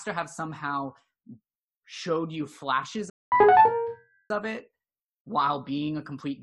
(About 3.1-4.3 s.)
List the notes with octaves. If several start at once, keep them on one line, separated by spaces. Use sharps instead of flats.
B5
G#4
F#5
A5
A#4